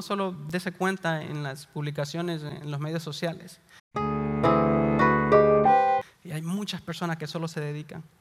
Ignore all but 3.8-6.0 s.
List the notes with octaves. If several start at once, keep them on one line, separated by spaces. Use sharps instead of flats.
D2 G#4
E3 C4 G#4
F#4 B4
G4 G#4 D#5 D6
B4 C5 G5